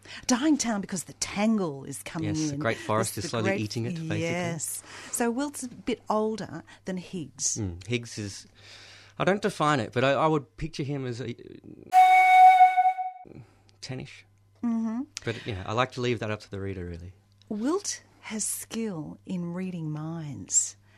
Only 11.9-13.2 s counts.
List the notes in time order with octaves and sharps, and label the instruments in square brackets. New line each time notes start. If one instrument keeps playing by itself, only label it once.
[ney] F#5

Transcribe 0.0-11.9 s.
Dying town because the tangle is coming Yes, in. the great forest is slowly eating it, basically. Yes. So Wilt's a bit older than Higgs. Mm. Higgs is. I don't define it, but I, I would picture him as a,